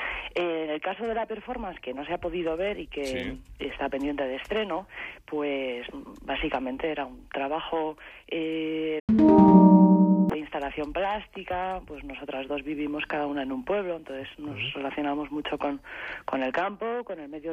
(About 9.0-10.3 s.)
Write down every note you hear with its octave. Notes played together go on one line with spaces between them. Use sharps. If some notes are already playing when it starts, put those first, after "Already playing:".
A3
D#4
G4
G3
F#3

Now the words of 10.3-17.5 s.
de instalación plástica, pues nosotras dos vivimos cada una en un pueblo, entonces nos relacionamos mucho con, con el campo, con el medio